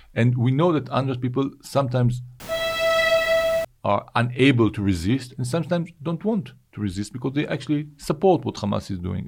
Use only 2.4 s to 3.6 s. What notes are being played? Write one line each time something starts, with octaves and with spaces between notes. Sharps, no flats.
E5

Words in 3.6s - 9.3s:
are unable to resist and sometimes don't want to resist because they actually support what Hamas is doing.